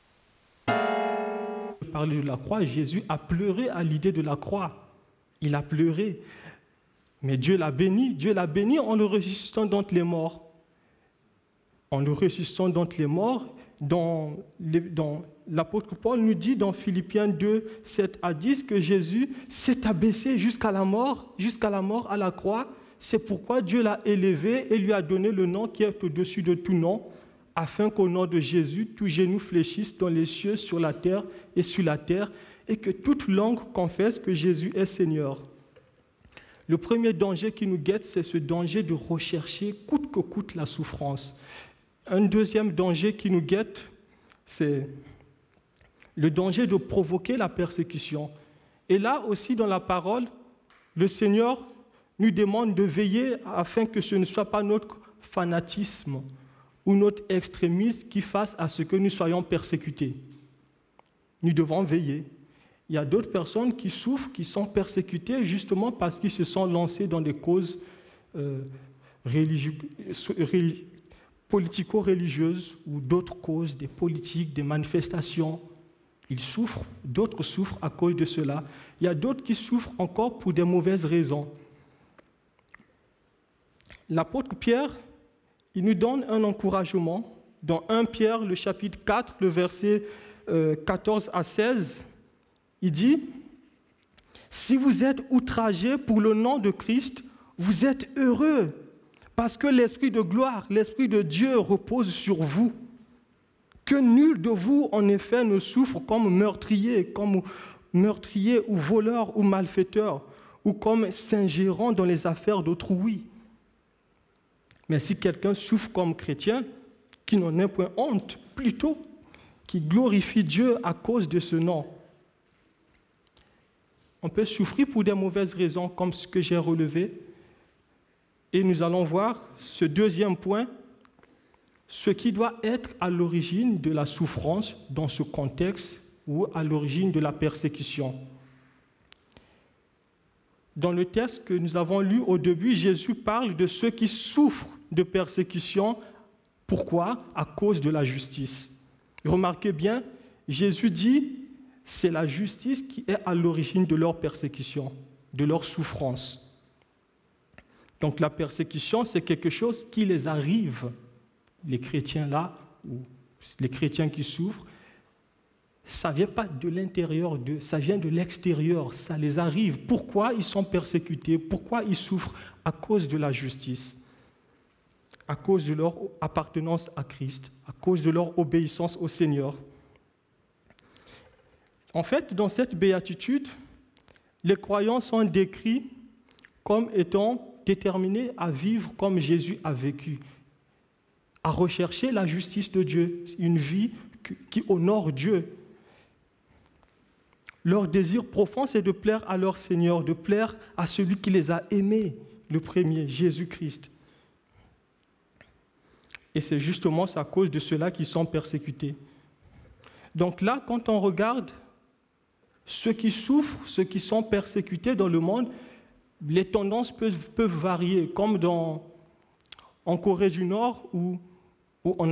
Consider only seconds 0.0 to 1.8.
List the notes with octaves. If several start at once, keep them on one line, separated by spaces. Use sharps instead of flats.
G3 A3 A#3 F#4 G#4 F5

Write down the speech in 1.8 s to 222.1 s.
parler de la croix, Jésus a pleuré à l'idée de la croix. Il a pleuré. Mais Dieu l'a béni. Dieu l'a béni en le ressuscitant d'entre les morts. En le ressuscitant d'entre les morts, l'apôtre Paul nous dit dans Philippiens 2, 7 à 10 que Jésus s'est abaissé jusqu'à la mort, jusqu'à la mort à la croix. C'est pourquoi Dieu l'a élevé et lui a donné le nom qui est au-dessus de tout nom, afin qu'au nom de Jésus, tout genou fléchisse dans les cieux, sur la terre et sur la terre, et que toute langue confesse que Jésus est Seigneur. Le premier danger qui nous guette, c'est ce danger de rechercher coûte que coûte la souffrance. Un deuxième danger qui nous guette, c'est le danger de provoquer la persécution. Et là aussi, dans la parole, le Seigneur nous demande de veiller afin que ce ne soit pas notre fanatisme, ou notre extrémisme qui fasse à ce que nous soyons persécutés. Nous devons veiller. Il y a d'autres personnes qui souffrent, qui sont persécutées justement parce qu'ils se sont lancés dans des causes euh, politico-religieuses ou d'autres causes, des politiques, des manifestations. Ils souffrent, d'autres souffrent à cause de cela. Il y a d'autres qui souffrent encore pour des mauvaises raisons. L'apôtre Pierre il nous donne un encouragement dans 1 Pierre, le chapitre 4, le verset 14 euh, à 16. Il dit, si vous êtes outragés pour le nom de Christ, vous êtes heureux parce que l'Esprit de gloire, l'Esprit de Dieu repose sur vous. Que nul de vous, en effet, ne souffre comme meurtrier, comme meurtrier ou voleur ou malfaiteur, ou comme s'ingérant dans les affaires d'autrui. Mais si quelqu'un souffre comme chrétien, qui n'en ait point honte, plutôt, qui glorifie Dieu à cause de ce nom. On peut souffrir pour des mauvaises raisons, comme ce que j'ai relevé. Et nous allons voir ce deuxième point, ce qui doit être à l'origine de la souffrance dans ce contexte ou à l'origine de la persécution. Dans le texte que nous avons lu au début, Jésus parle de ceux qui souffrent de persécution. Pourquoi? À cause de la justice. Remarquez bien, Jésus dit, c'est la justice qui est à l'origine de leur persécution, de leur souffrance. Donc la persécution, c'est quelque chose qui les arrive, les chrétiens là, ou les chrétiens qui souffrent, ça ne vient pas de l'intérieur ça vient de l'extérieur, ça les arrive. Pourquoi ils sont persécutés? Pourquoi ils souffrent? À cause de la justice à cause de leur appartenance à Christ, à cause de leur obéissance au Seigneur. En fait, dans cette béatitude, les croyants sont décrits comme étant déterminés à vivre comme Jésus a vécu, à rechercher la justice de Dieu, une vie qui honore Dieu. Leur désir profond, c'est de plaire à leur Seigneur, de plaire à celui qui les a aimés, le premier, Jésus-Christ. Et c'est justement à cause de cela qu'ils sont persécutés. Donc là, quand on regarde ceux qui souffrent, ceux qui sont persécutés dans le monde, les tendances peuvent, varier, comme en Corée du Nord ou, ou en